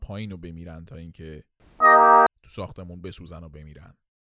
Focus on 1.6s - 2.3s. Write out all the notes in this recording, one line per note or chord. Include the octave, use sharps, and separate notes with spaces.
A#3 D#4 G4 D#5